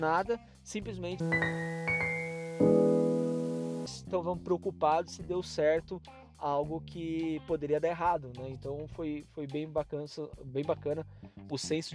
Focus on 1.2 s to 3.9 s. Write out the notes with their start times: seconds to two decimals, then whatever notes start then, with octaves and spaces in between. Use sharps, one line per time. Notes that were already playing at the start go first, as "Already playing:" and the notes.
Already playing: E3
1.32 B6
1.42 A#6
1.88 C#7
2.01 C7
2.60 E3 G#3 B3 D4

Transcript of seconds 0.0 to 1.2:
nada, simplesmente